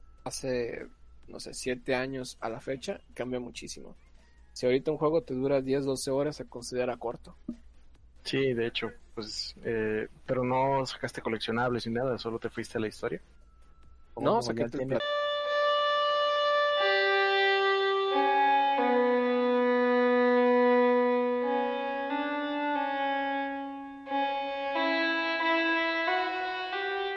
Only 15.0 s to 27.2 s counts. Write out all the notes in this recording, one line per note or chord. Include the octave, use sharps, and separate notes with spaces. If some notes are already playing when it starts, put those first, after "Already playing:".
Already playing: D5
D5
G4
C#4
B3
C#4
D4
C#4
C#4
E4
E4
F#4
G4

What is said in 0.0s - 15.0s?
hace, no sé, 7 años a la fecha, cambia muchísimo. Si ahorita un juego te dura 10, 12 horas, se considera corto. Sí, de hecho, pues, eh, pero no sacaste coleccionables ni nada, solo te fuiste a la historia. No, saqué el platino.